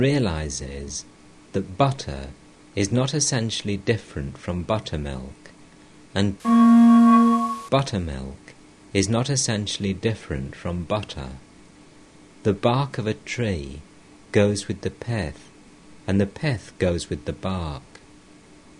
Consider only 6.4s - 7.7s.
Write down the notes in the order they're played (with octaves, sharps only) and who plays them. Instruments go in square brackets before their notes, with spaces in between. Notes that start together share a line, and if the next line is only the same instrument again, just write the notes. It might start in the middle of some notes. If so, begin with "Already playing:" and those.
[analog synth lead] A#3 [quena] C#6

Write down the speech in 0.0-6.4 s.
realizes that butter is not essentially different from buttermilk, and